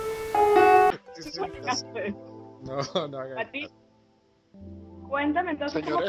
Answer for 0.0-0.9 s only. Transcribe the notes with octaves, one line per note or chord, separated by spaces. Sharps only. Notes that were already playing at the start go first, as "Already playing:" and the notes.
Already playing: A4
G#4
F#4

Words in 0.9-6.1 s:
decir. No, no haga a ti. Cuéntame entonces Señores.